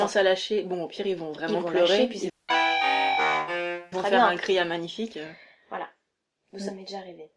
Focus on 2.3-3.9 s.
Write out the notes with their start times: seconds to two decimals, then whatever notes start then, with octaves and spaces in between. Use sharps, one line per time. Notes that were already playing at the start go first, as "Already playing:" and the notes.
2.50 B3 E4 F#5 G5
2.82 G2 C#4 D#4
3.18 D#2
3.47 F3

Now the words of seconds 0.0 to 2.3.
commencent à lâcher, bon, au pire, ils vont vraiment Ils vont pleurer, lâcher, puis ils